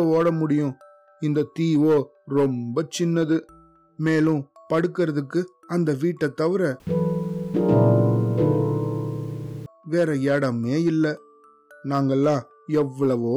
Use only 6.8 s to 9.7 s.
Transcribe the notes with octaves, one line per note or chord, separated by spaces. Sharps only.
E3 F#3 A4 B4
F#3 D4 E4 F4 G#4 A#4
A#2 C#3 F3 B3 D4 E4
D3 D#4 F4 A4 B4